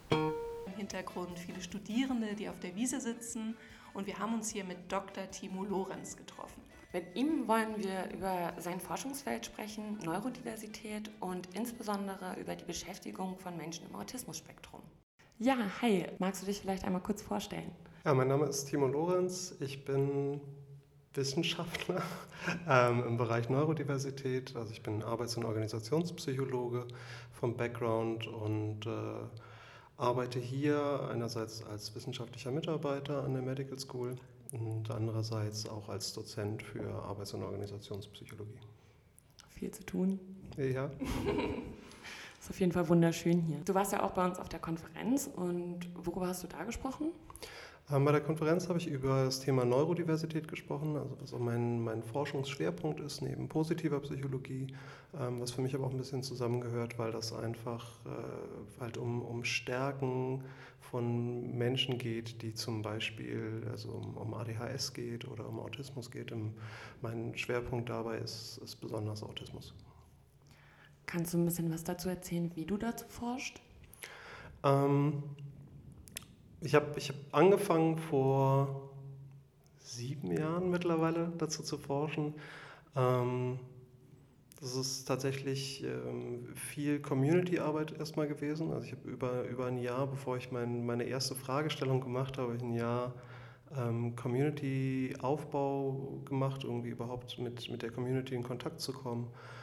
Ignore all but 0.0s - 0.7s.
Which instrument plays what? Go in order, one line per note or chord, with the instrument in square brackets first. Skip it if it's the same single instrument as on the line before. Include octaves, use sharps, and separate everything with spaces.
[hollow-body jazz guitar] D#3 A#4